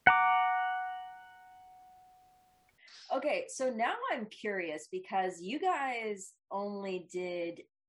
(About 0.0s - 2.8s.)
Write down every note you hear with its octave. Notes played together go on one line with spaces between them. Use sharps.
F#5 A#5 D6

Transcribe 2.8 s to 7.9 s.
Okay, so now I'm curious because you guys only did